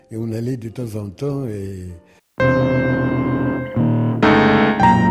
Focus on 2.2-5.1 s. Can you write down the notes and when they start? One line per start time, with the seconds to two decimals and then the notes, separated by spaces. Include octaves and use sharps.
2.40 E1 C3 C5
3.76 A#2 D#3
4.23 G1 C#2 A3 D#4
4.80 B1 F#2 A#2 G5 A#5